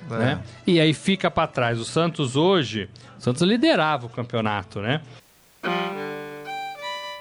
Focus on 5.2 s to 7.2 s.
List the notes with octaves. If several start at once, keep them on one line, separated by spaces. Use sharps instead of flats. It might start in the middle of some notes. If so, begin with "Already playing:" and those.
F3 G3
D3
G5
D5 B5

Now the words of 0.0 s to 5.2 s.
É. né? E aí fica para trás. O Santos hoje, o Santos liderava o campeonato, né?